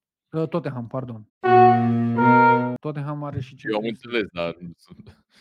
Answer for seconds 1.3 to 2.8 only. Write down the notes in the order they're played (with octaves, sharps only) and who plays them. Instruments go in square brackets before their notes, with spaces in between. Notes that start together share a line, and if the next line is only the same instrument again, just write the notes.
[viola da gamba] A#2 [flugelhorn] F#4
[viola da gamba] B2 [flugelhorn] A#4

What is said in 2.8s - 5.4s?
Tottenham are și Champions Eu am înțeles, dar nu sunt.